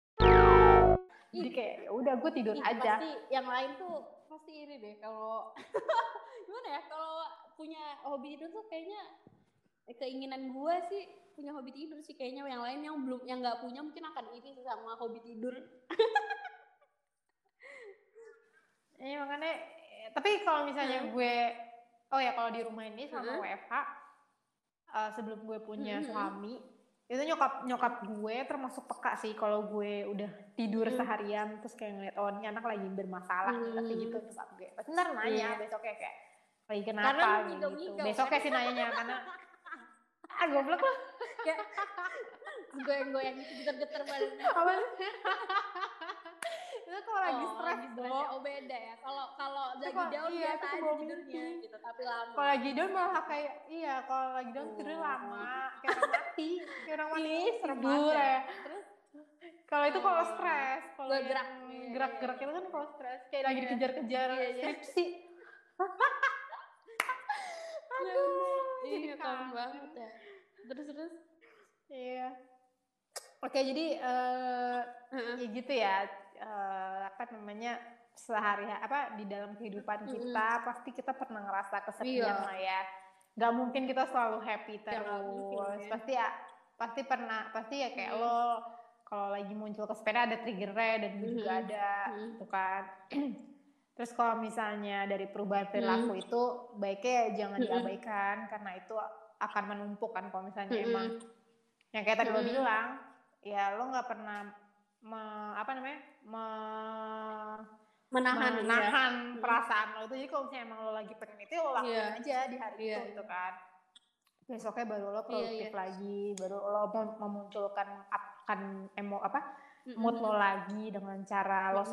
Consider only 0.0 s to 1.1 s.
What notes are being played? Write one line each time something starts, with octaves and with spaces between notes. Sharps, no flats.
G#1 F#4 G4 A4 A#4